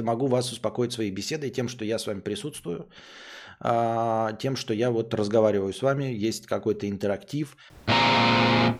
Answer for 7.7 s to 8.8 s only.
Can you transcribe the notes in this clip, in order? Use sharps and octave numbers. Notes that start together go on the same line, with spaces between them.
A#2 G#3 C4 A#5